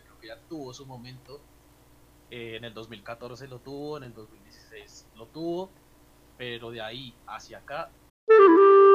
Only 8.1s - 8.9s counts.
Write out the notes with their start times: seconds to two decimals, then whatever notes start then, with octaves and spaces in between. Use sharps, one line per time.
8.29 A4
8.39 G4
8.48 E4
8.57 G4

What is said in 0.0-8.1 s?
Creo que ya tuvo su momento. Eh, en el 2014 lo tuvo, en el 2016 lo tuvo, pero de ahí hacia acá